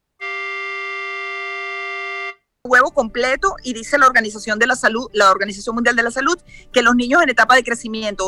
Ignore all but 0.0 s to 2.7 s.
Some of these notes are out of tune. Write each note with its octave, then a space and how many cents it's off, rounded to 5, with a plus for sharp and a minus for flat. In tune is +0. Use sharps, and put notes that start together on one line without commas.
G4 +0 F5 +0